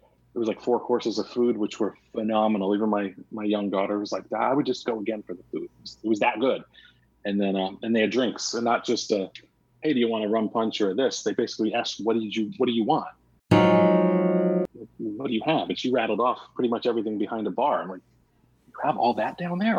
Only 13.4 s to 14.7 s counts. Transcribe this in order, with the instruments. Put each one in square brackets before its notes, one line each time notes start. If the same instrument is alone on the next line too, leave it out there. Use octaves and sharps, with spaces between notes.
[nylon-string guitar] F3 F#3 G#3 D#4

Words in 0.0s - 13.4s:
it was like four courses of food, which were phenomenal. Even my my young daughter was like, I would just go again for the food. It was, it was that good. And then um, and they had drinks, and not just a, hey, do you want a rum punch or this? They basically asked, what did you what do you want?